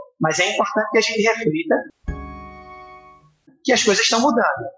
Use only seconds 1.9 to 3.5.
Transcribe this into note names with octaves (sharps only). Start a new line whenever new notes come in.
G1 C#2 D3 F#4 D#5 C#6 G#6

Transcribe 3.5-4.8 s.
que as coisas estão mudando.